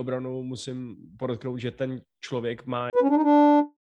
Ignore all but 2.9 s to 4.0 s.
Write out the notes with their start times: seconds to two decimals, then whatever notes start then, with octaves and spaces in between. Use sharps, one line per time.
2.96 B4
3.02 C#4
3.09 D4
3.16 D#4
3.23 D4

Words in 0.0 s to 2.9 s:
obranu musím podotknout, že ten člověk má